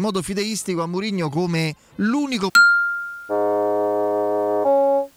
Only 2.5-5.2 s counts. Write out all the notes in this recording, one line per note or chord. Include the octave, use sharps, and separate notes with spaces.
F6
G#2
C#4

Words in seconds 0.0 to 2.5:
modo fideistico a Murigno come l'unico